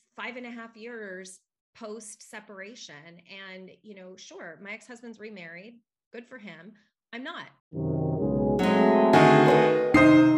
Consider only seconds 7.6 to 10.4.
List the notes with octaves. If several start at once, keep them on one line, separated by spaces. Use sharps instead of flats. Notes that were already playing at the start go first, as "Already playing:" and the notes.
F#2 C3 D#3
B1 C#3 G#3
F#3 G#3 A3 C4
D3 D#3 D#4 F#4 G#4 G#5
B4 C5 D#5
C3 D#4 C5 D#6 C7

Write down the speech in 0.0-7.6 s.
five and a half years post separation. And, you know, sure, my ex husband's remarried, good for him. I'm not.